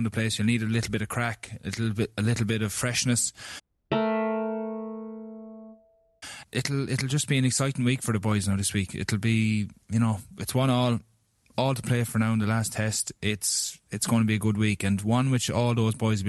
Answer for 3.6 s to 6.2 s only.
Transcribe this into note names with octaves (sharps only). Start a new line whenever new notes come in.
A3 A#4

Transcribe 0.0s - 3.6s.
the place. You'll need a little bit of crack, a little bit a little bit of freshness.